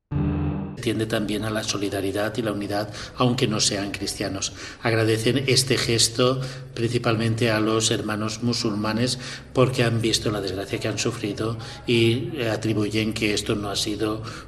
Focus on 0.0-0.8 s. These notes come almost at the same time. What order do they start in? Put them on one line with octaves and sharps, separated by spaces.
D3 E2 G3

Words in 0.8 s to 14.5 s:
tiende también a la solidaridad y la unidad, aunque no sean cristianos. Agradecen este gesto principalmente a los hermanos musulmanes porque han visto la desgracia que han sufrido y atribuyen que esto no ha sido